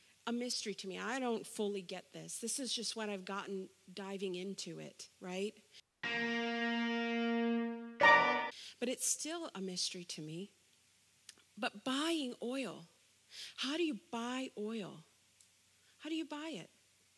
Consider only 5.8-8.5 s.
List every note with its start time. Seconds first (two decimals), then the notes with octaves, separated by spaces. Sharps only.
6.05 A#3
8.01 B3 D5 A#5 D6